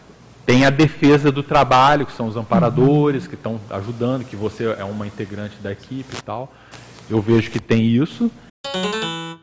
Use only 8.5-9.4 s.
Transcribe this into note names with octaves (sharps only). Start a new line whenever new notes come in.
C#4
F#3
G#3
A3
E3